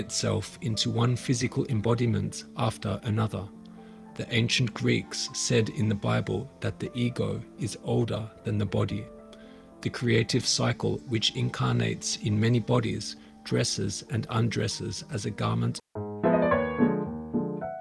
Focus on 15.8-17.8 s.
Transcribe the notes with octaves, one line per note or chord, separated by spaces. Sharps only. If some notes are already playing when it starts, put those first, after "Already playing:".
G#2
F3 G#3 B3 E5
D#5
D5
D#2 B4 C#5
D3 F3 G#3
D#2
D3 F3 G#3
E5 F#5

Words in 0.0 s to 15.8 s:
itself into one physical embodiment after another. The ancient Greeks said in the Bible that the ego is older than the body. The creative cycle, which incarnates in many bodies, dresses and undresses as a garment